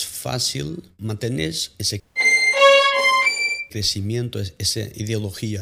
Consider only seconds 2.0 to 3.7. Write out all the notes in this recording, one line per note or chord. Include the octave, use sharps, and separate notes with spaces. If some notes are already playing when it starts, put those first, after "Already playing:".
C7
C#5
C6
D7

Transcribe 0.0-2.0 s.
fácil mantener ese